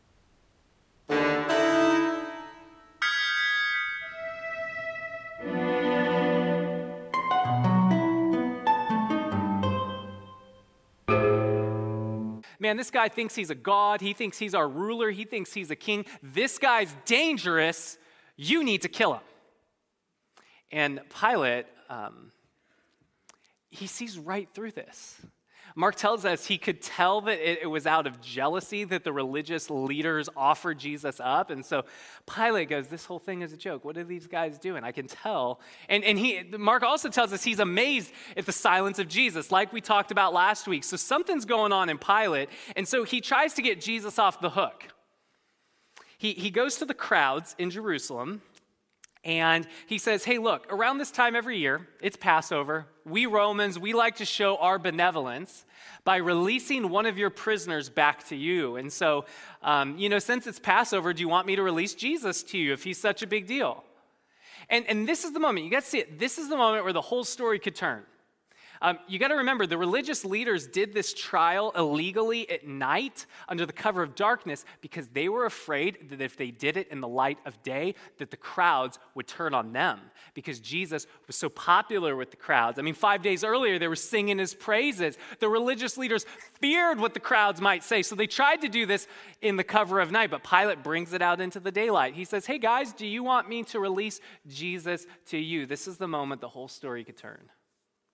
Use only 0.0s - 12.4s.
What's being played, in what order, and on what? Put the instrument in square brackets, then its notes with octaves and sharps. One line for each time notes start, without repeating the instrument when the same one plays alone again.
[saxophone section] D#2 D3
D3 D#4 E4
[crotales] D#6 F6 G6 G#6 B6 C#7
[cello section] E5
F3 B3 D4
[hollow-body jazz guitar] C6
F#5
B2
F#3
E4
B3
A5
A3
D#4
G2
C5
[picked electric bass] A2 [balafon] F#4 G#4 C5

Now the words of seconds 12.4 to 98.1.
Man, this guy thinks he's a god. He thinks he's our ruler. He thinks he's a king. This guy's dangerous. You need to kill him. And Pilate, um, he sees right through this. Mark tells us he could tell that it, it was out of jealousy that the religious leaders offered Jesus up. And so Pilate goes, This whole thing is a joke. What are these guys doing? I can tell. And, and he, Mark also tells us he's amazed at the silence of Jesus, like we talked about last week. So something's going on in Pilate. And so he tries to get Jesus off the hook. He, he goes to the crowds in Jerusalem and he says, Hey, look, around this time every year, it's Passover. We Romans, we like to show our benevolence by releasing one of your prisoners back to you. And so, um, you know, since it's Passover, do you want me to release Jesus to you if he's such a big deal? And, and this is the moment, you got to see it. This is the moment where the whole story could turn. Um, you got to remember, the religious leaders did this trial illegally at night under the cover of darkness because they were afraid that if they did it in the light of day, that the crowds would turn on them because Jesus was so popular with the crowds. I mean, five days earlier, they were singing his praises. The religious leaders feared what the crowds might say, so they tried to do this in the cover of night, but Pilate brings it out into the daylight. He says, Hey guys, do you want me to release Jesus to you? This is the moment the whole story could turn.